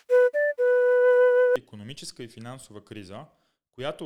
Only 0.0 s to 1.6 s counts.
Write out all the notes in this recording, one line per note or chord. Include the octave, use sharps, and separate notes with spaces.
B4
D5
B4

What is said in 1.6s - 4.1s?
економическа и финансова криза, която